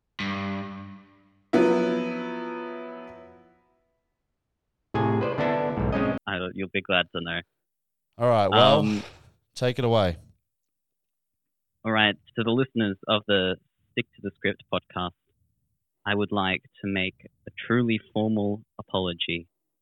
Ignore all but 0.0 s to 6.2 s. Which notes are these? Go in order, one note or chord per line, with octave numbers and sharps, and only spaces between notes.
G2
F3 F#3 B3 E4
A2 C3 G#4 G#5
B4 C5 D5
D3 B3 D4 E4 A4
B1 G#2
G#3 C4 C#4 D#5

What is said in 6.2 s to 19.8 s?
I, you'll be glad to know. All right. Well, Um, take it away. All right. To the listeners of the Stick to the Script podcast, I would like to make a truly formal apology